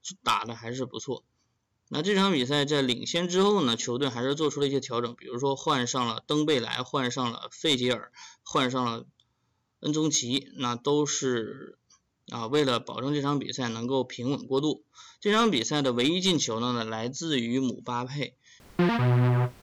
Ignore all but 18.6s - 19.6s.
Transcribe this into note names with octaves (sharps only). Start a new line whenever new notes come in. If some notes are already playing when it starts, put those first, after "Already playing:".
F3
A#3
B2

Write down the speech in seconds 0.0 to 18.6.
打的还是不错。那这场比赛在领先之后呢，球队还是做出了一些调整，比如说换上了登贝莱，换上了费吉尔，换上了恩宗奇，那都是。啊，为了保证这场比赛能够平稳过渡，这场比赛的唯一进球呢，来自于姆巴佩。